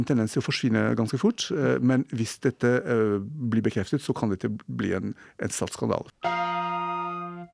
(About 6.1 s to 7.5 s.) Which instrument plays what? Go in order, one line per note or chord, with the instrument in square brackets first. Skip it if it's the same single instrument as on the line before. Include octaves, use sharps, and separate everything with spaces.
[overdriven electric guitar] F3 [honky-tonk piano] F5 C7 [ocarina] A#5 [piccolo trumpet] D#6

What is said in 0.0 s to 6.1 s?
tendens til å forsvinne ganske fort. Men hvis dette blir bekreftet, så kan dette bli en, en statsskandale,